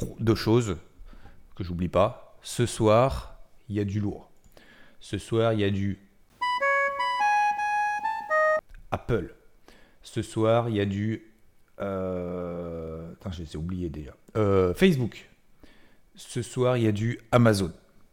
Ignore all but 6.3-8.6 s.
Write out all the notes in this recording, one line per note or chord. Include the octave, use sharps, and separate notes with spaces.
B5
C#5
B5
G#5
G#5
A5
D#5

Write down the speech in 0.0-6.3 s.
deux choses que j'oublie pas. Ce soir, il y a du lourd. Ce soir, il y a du